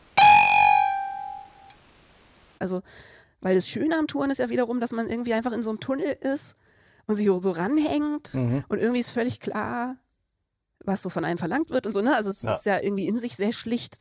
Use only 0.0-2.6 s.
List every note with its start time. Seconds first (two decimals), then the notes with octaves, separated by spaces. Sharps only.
0.18 G5 G#5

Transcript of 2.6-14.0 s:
Also, weil das Schöne am Touren ist ja wiederum, dass man irgendwie einfach in so einem Tunnel ist und sich so, so ranhängt und irgendwie ist völlig klar, was so von einem verlangt wird und so, ne? Also es Ja. ist ja irgendwie in sich sehr schlicht.